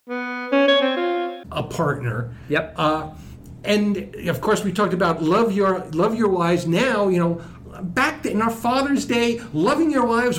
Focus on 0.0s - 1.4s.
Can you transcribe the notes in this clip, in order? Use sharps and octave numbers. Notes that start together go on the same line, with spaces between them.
B3
C#4
C#5
C4
F4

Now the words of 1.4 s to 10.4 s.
a partner. Yep. Uh, and of course, we talked about love your love your wives. Now, you know, back in our Father's Day, loving your wives.